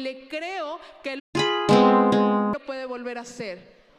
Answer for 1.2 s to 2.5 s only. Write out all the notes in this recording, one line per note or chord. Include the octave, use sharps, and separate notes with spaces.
F4 G#4 B5
G#3 B3 C4
G#3